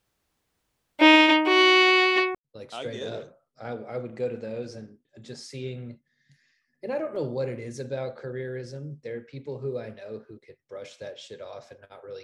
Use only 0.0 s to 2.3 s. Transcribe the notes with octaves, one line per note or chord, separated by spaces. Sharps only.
D#4
F#4